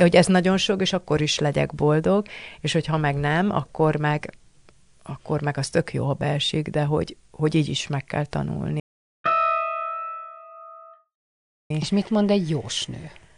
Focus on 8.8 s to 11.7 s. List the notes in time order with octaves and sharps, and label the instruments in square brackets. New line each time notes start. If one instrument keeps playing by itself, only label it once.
[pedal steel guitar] D#5 E5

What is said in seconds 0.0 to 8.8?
hogy ez nagyon sok, és akkor is legyek boldog, és hogyha meg nem, akkor meg akkor meg az tök jó, beesik, de hogy, hogy így is meg kell tanulni.